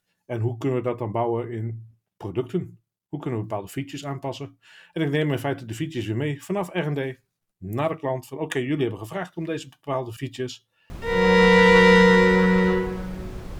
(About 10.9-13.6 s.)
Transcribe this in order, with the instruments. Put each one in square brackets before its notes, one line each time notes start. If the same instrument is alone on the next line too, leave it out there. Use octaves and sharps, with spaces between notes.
[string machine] F#3 [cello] A#4 B4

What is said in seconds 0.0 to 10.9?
En hoe kunnen we dat dan bouwen in producten? Hoe kunnen we bepaalde features aanpassen? En ik neem in feite de features weer mee vanaf R&D naar de klant. Van oké, jullie hebben gevraagd om deze bepaalde features.